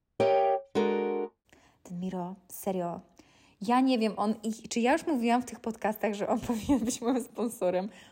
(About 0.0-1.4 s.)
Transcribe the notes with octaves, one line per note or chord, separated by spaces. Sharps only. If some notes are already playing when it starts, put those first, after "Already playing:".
G4 A#4 C#5 D#5 E5 G5
G#3 D4 F#4 A4 A#4